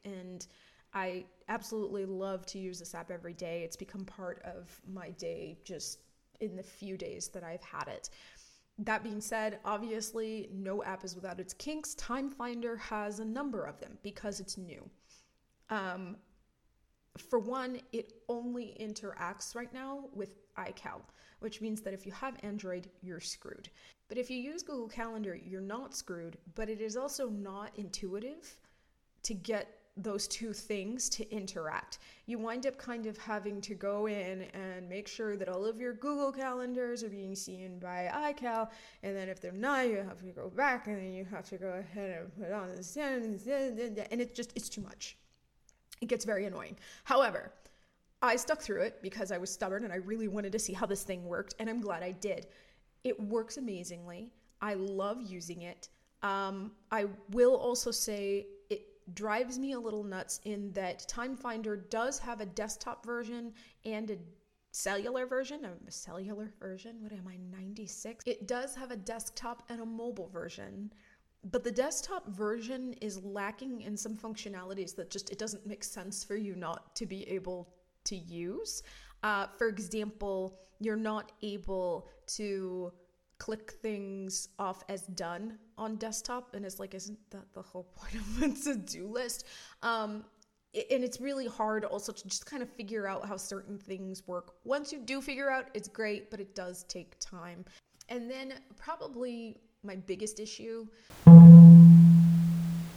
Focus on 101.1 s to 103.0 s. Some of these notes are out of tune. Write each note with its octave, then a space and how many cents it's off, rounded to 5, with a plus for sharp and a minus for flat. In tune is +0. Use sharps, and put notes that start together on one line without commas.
E3 +35